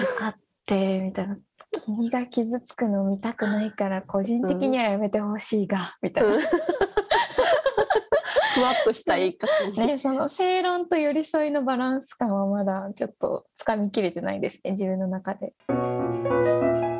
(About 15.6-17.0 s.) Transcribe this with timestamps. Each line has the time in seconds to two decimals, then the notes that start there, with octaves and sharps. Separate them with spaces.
15.69 B2 C#5
15.99 A#2
16.25 C#5
16.30 A#2 B4
16.46 D#5
16.61 A#2 E5
16.83 G#5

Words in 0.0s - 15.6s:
あって、みたいな。君が傷つくの見たくないから、個人的にはやめてほしいが、みたいな。うんふわっとした言い方に。ね、その正論と寄り添いのバランス感はまだちょっと掴みきれてないですね、自分の中で。